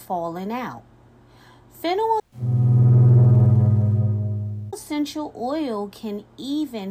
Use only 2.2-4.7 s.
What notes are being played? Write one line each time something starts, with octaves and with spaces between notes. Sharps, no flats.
G#2 B2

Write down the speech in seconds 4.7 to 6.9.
essential oil can even